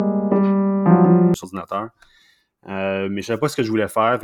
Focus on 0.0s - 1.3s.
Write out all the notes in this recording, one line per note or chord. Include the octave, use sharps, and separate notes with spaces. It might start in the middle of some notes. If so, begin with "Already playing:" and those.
Already playing: G3 G#3 A#3
G3
F3
F#3
F3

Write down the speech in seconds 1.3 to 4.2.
sur ordinateur. Euh, mais je savais pas ce que je voulais faire.